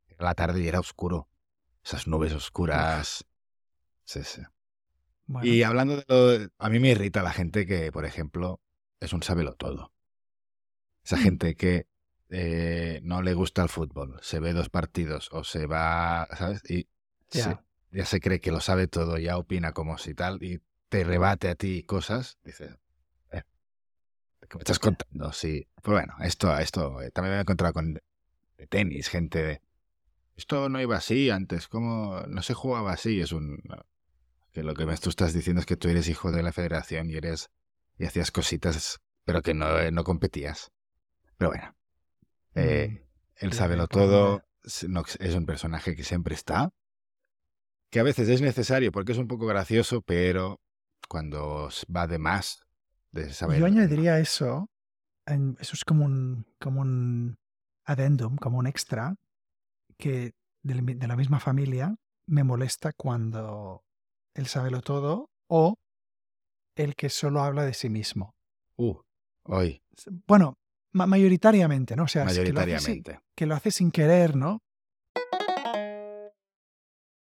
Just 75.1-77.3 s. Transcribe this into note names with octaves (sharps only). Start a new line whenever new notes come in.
B4
F#4
G#4
F#4
C#4
A#3
G#3